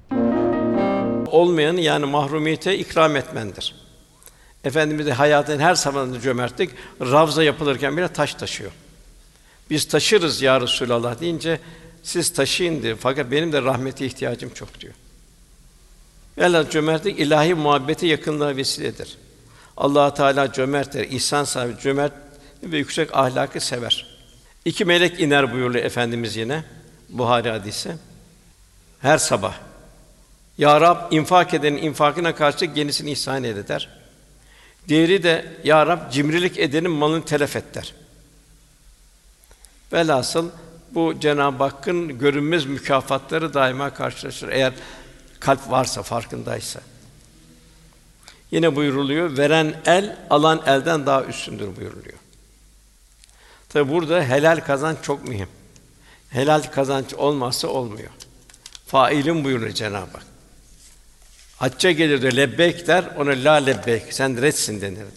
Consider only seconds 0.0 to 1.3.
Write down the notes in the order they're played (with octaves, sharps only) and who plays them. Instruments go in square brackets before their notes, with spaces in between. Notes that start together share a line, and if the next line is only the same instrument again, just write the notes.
[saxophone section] A#2 [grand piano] C4
[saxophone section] A#2 [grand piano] D#4
[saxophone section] A#2 [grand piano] D#4
[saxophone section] G3 [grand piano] C4
[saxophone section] A#2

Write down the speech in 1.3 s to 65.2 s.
olmayanı yani mahrumiyete ikram etmendir. Efendimiz de hayatın her zamanında cömertlik ravza yapılırken bile taş taşıyor. Biz taşırız ya Resulallah deyince siz taşıyın diyor. Fakat benim de rahmete ihtiyacım çok diyor. Velhâsıl cömertlik ilahi muhabbete yakınlığa vesiledir. Allah Teala cömerttir, ihsan sahibi, cömert ve yüksek ahlakı sever. İki melek iner buyuruyor efendimiz yine Buhari hadisi. Her sabah Ya Rab infak edenin infakına karşı yenisini ihsan eder. Diğeri de Ya Rab cimrilik edenin malını telef et der. Velhasıl bu Cenab-ı Hakk'ın görünmez mükafatları daima karşılaşır. Eğer kalp varsa, farkındaysa. Yine buyuruluyor, veren el, alan elden daha üstündür buyuruluyor. Tabi burada helal kazanç çok mühim. Helal kazanç olmazsa olmuyor. Failin buyuruyor Cenab-ı Hak. Hacca gelir diyor, lebbeyk der, ona la lebbeyk, sen retsin denir